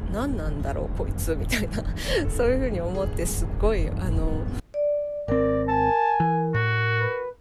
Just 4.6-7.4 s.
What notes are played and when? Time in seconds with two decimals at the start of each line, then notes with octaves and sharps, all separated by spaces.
4.74 D5
5.28 G#1 C4 A#4 D5
5.69 G#5 A5
6.20 E3
6.54 A2 F#4
7.00 B4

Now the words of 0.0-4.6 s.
なんなんだろうこいつみたいな。そういうふうに思ってすっごいあの